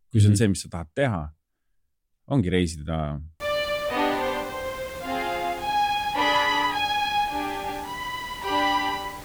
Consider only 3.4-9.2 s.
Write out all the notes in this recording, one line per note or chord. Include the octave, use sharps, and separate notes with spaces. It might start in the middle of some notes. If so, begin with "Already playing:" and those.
Already playing: D5
B3 D4 G4 D#5
C5
C5
C4 F4 G#4 F5
G#5
D4 G#4 B5
G#5
D4 G4 G#5
B5
D4 G4 B5